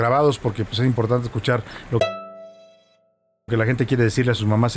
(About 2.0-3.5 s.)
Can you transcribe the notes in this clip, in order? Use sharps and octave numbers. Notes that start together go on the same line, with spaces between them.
E5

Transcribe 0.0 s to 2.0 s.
grabados, porque pues, es importante escuchar lo